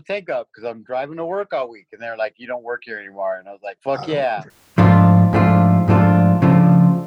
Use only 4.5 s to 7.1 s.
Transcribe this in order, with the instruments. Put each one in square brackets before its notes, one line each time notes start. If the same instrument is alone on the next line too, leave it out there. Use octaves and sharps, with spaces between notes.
[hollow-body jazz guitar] G#2 F3 A3 D4 F4
G#2 F3 A3 D4 F4
G#2 F3 A3 D4 F4
C#3 F3 A3 D4 F4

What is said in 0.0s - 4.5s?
tank up because I'm driving to work all week. And they're like, You don't work here anymore. And I was like, Fuck Oh. yeah,